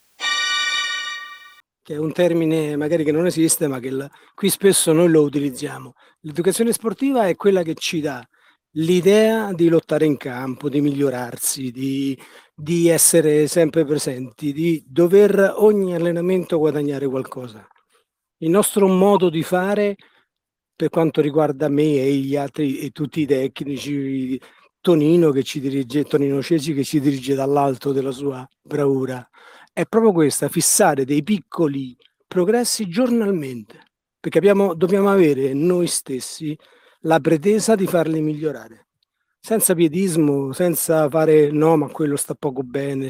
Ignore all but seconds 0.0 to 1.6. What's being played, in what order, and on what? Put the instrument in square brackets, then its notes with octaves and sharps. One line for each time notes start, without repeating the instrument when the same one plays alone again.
[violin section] D6 F#6 A#6